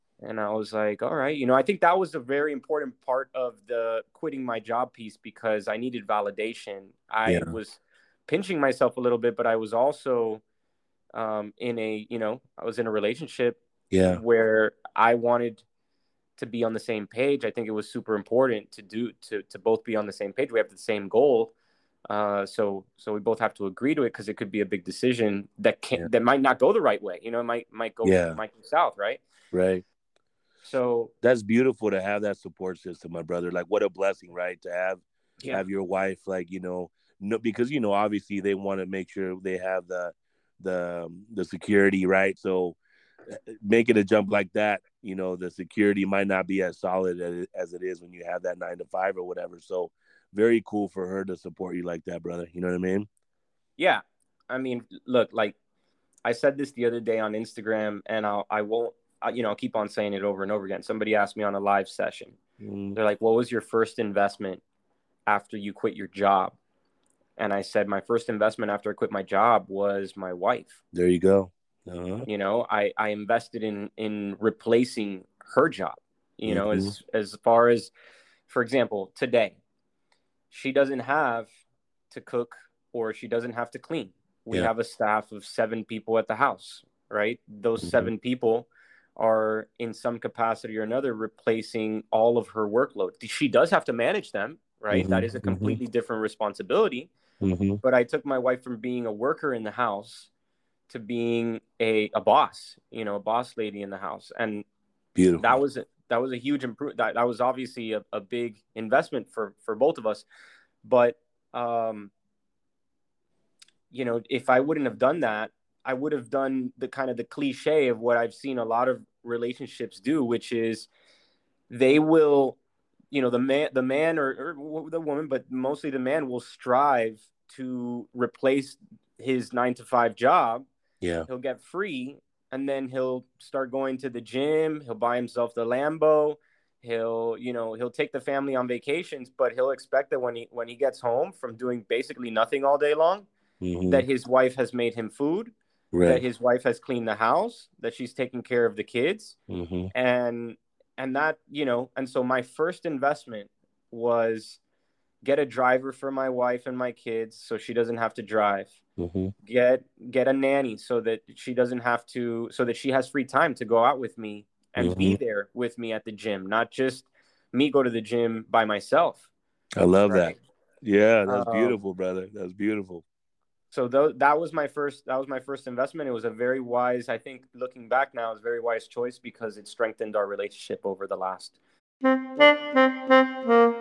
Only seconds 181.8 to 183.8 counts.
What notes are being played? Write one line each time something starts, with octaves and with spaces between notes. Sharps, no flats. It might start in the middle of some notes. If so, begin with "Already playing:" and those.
C4
D4
C4
C4
A#3